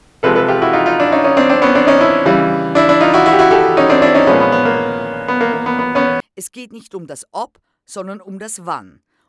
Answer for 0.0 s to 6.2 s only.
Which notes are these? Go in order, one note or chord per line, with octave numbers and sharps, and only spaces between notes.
C3 F3 G#3 A4 B4
A4 B4
F4 G4
E4 F#4
D#4 F4
D#4 F4
D4 E4
C#4 D#4
C#4 D#4
C4 D4
C4 D4
B3 C#4
C4 D4
C#4 D#4
D4 E4
C#3 E3 G3
D4 E4
D4 E4
D#4 F4
E4 F#4
E4 F#4
G4
E4 F#4
G4 A4
C#4 D#4
C4 D4
D4 E4
C#4 D#4
A#2 F3 G#3 B3 C#4
B3
B3
A#3
B3
A#3
A#3
B3
B3
B3 C#4